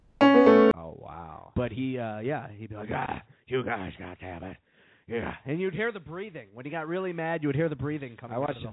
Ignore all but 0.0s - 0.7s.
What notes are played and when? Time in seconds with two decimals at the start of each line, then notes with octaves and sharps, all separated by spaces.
0.21 C#4
0.34 B3
0.46 A3